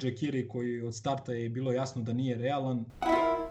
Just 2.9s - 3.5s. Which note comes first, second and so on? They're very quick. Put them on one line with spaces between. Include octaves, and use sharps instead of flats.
F#5 E4 E5 F4 A#4